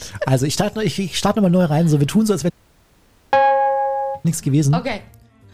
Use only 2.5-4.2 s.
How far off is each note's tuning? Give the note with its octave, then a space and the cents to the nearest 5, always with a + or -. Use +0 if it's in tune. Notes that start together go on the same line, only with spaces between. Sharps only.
C#5 -45 G#5 -15